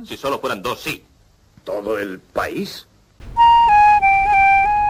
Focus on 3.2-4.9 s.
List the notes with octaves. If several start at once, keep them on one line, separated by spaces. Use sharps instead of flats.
A#5
G#5
G5
G#5
G5
G#5